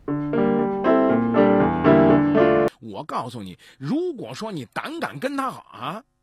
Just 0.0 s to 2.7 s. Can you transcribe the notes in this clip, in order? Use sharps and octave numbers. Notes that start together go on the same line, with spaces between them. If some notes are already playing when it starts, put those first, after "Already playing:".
D3
G3 A#3
G3
C4 E4 A4
A#2
G3 D4 A4
E2
D3 G3 A#3 E4
D3
A3 D4 F4